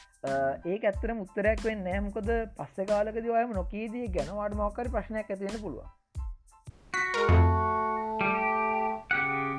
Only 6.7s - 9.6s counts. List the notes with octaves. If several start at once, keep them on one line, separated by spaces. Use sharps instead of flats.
F#4 B6
G#3 A#4
F2 A3
G3
G4
C#3 G4 F#5